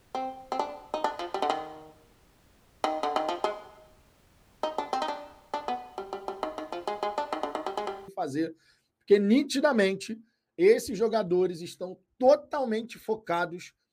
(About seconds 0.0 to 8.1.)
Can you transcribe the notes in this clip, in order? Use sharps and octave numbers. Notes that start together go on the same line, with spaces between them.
C4
C4
D4
D#4
D4
F3
G3
D3
D#3
D#3
D3
D#3
F3
G#3
D#4
D4
C4
D#4
D4
D4
B3
G3
G3
G3
D#3
D#3
F3
G#3
G#3
D4
D#3
D3
D#3
G3
G#3
G3